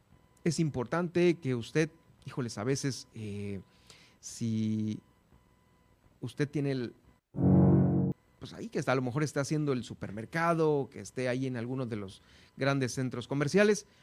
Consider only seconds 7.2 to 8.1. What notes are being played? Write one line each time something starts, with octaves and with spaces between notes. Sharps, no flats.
F#1 C#2 F#2 A2 E3